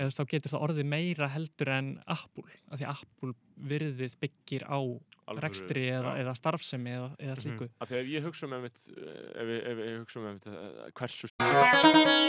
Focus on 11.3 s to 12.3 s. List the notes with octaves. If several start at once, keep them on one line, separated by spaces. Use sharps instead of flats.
A#2
C#3
B3
C#4
D#4
D#4
C#4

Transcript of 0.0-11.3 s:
eða þá getur það orðið meira heldur en Apple, af því Apple virðið byggir á alvöru- rekstri eða, já. eða starfsemi eða, eða slíku. Af því að ef ég hugsa um einmitt, ef, ég- hugsa um einmitt, eh, hversu